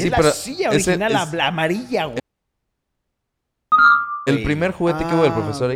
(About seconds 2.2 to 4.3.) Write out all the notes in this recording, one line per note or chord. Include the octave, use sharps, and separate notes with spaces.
D#6
F6
D6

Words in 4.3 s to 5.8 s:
El primer juguete que hubo del Ah, profesor ok.